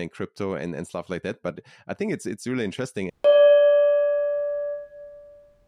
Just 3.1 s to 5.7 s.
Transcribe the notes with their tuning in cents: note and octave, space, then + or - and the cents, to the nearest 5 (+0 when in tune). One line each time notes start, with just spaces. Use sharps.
D5 -15